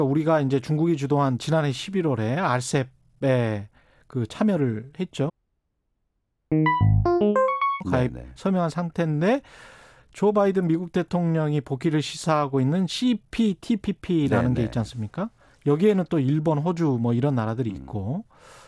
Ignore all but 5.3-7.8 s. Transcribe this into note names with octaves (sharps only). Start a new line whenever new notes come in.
D#3
B5
G#1
F4
G#3
C5
C#6
C#6